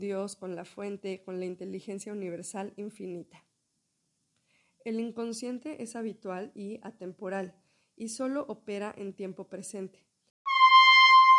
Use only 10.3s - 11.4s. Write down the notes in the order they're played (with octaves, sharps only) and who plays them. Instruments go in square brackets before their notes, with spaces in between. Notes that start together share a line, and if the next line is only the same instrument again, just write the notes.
[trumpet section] C6